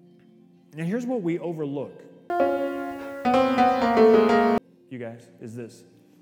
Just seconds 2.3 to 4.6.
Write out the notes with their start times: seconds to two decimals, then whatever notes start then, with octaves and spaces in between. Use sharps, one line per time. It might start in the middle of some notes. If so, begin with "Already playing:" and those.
Already playing: F4
2.40 C#4
3.25 B3
3.34 C4
3.58 B3
3.82 A#3
3.97 A3
4.14 G#3
4.29 A#3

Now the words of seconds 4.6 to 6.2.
you guys, is this.